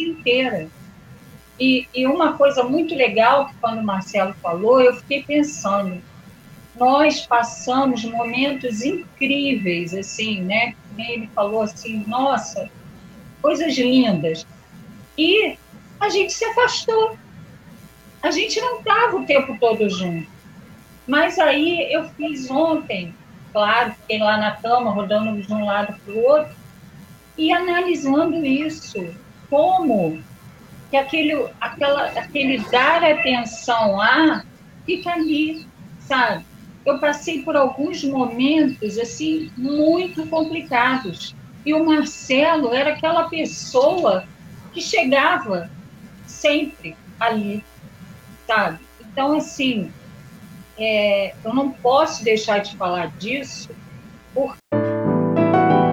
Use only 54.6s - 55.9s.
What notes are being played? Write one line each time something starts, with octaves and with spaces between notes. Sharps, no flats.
A2 D4 D5
E3 G3 B3
A2 E4 E5
F#4 F#5
E3 G3 B3 G4 G5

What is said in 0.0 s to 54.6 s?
inteira. E, e uma coisa muito legal que quando o Marcelo falou, eu fiquei pensando, nós passamos momentos incríveis, assim, né? Ele falou assim, nossa, coisas lindas. E a gente se afastou. A gente não estava o tempo todo junto. Mas aí eu fiz ontem, claro, fiquei lá na cama, rodando de um lado para o outro, e analisando isso, como que aquele, aquela, aquele dar atenção a fica ali, sabe? Eu passei por alguns momentos, assim, muito complicados. E o Marcelo era aquela pessoa que chegava sempre ali, sabe? Então, assim, é, eu não posso deixar de falar disso, por